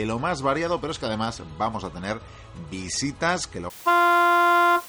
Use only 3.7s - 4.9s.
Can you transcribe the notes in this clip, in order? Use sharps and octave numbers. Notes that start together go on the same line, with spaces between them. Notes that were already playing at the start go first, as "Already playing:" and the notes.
F4